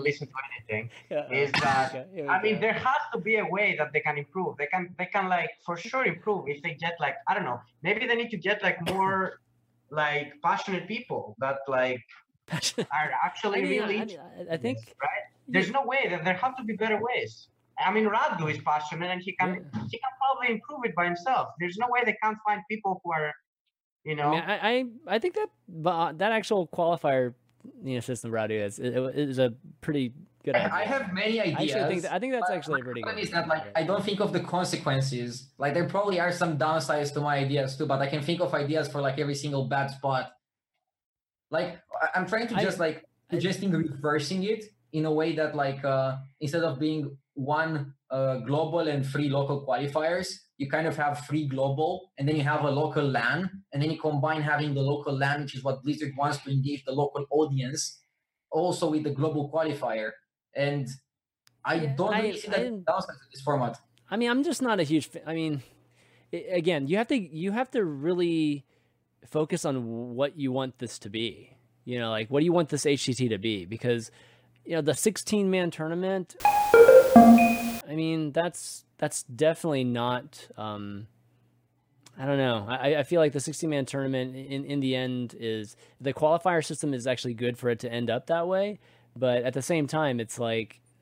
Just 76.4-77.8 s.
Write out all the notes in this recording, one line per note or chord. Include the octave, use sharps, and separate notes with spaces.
G#5
A#4
C5
A#3
D#7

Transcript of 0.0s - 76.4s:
listen to anything, is that Okay, here we I mean there has to be a way that they can improve. They can they can like for sure improve if they get like I don't know maybe they need to get like more like passionate people that like are actually I, mean, really I, I- I think right. There's no way that there have to be better ways. I mean Radu is passionate and he can he can probably improve it by himself. There's no way they can't find people who are you know I, mean, I, I I think that but uh, that actual qualifier you know system Radu is it, it is a pretty good idea. I have many I ideas. actually think that, I think that's actually a pretty good. is that like. I don't think of the consequences. Like there probably are some downsides to my ideas too, but I can think of ideas for like every single bad spot. Like I- I'm trying to just like I- just in reversing it in a way that like uh instead of being one uh, global and three local qualifiers, you kind of have three global and then you have a local LAN and then you combine having the local LAN, which is what Blizzard wants to engage the local audience, also with the global qualifier. And I Yeah, don't I- really see that downside to this format. I mean, I'm just not a huge. Fan. I mean, i again, you have to you have to really focus on what you want this to be. You know, like what do you want this HCT to be? Because you know the 16 man tournament.